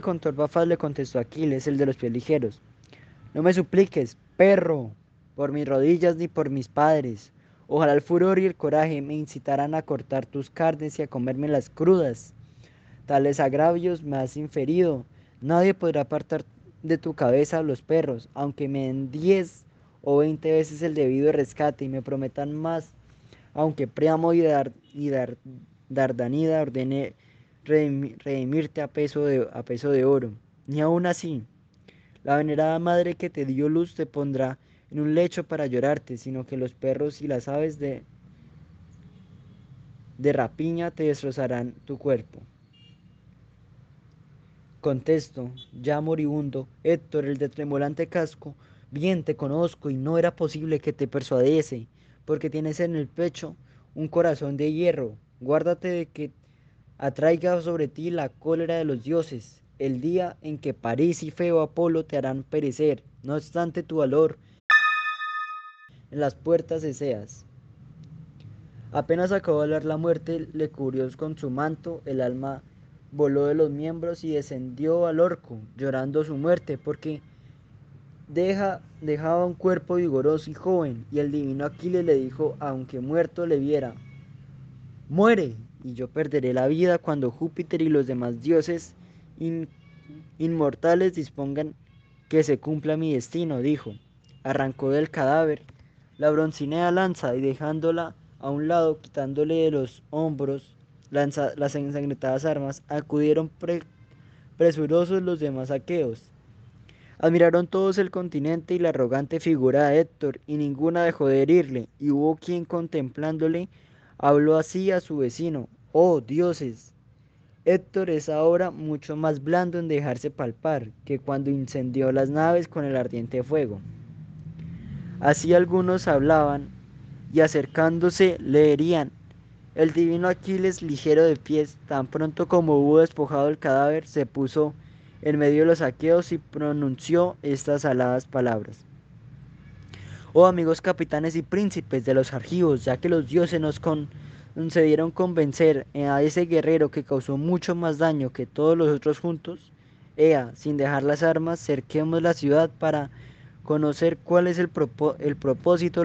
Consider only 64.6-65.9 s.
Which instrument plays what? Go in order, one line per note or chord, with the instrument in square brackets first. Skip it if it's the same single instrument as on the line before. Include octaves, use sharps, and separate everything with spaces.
[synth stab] D#6 A6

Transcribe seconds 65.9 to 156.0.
en las puertas deseas. Apenas acabó de hablar la muerte, le cubrió con su manto, el alma voló de los miembros y descendió al orco, llorando su muerte, porque Deja, dejaba un cuerpo vigoroso y joven, y el divino Aquiles le dijo, aunque muerto le viera, muere, y yo perderé la vida cuando Júpiter y los demás dioses inmortales dispongan que se cumpla mi destino, dijo. Arrancó del cadáver la broncinea lanza y dejándola a un lado, quitándole de los hombros las ensangrentadas armas, acudieron presurosos los demás aqueos Admiraron todos el continente y la arrogante figura de Héctor, y ninguna dejó de herirle, y hubo quien contemplándole habló así a su vecino, oh dioses, Héctor es ahora mucho más blando en dejarse palpar que cuando incendió las naves con el ardiente fuego. Así algunos hablaban, y acercándose leerían. El divino Aquiles, ligero de pies, tan pronto como hubo despojado el cadáver, se puso en medio de los saqueos y pronunció estas aladas palabras. Oh amigos capitanes y príncipes de los argivos, ya que los dioses nos concedieron convencer a ese guerrero que causó mucho más daño que todos los otros juntos, ea, sin dejar las armas, cerquemos la ciudad para conocer cuál es el, el propósito de